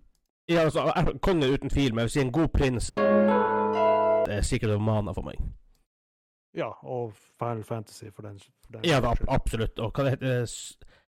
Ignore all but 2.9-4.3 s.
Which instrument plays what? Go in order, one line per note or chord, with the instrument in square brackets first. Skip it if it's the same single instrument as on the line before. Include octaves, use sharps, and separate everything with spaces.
[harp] G#2 F4 [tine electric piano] G#3 C#5
[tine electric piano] A4 B4
[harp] E5 F5 B5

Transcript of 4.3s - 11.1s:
er Secret of Mana for meg. Ja, og Final Fantasy for den. For den Ja, da, absolutt. Og hva det heter det?